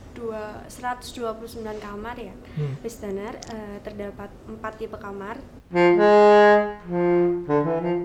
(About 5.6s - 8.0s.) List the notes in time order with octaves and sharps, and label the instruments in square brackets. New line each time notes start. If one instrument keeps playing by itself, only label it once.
[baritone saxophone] F3
G#3
F3
D3
E3
F3